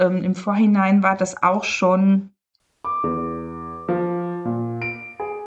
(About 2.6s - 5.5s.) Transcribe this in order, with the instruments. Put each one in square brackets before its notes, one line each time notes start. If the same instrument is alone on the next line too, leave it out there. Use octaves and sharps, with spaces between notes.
[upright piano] D6
E2
F3
A#2
D7
G#4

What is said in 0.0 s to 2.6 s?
Ähm, Im Vorhinein war das auch schon